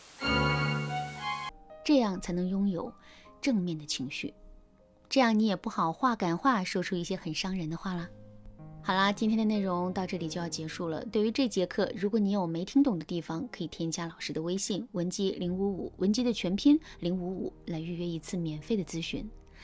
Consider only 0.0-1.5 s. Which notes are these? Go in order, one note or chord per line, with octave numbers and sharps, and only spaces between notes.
D2 B3 C#4 F6 C#7
F#5
G#5 C6 C#6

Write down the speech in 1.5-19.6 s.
这样才能拥有正面的情绪，这样你也不好话赶话说出一些很伤人的话啦。好啦，今天的内容到这里就要结束了。对于这节课，如果你有没听懂的地方，可以添加老师的微信文姬零五五，文姬的全拼零五五，来预约一次免费的咨询。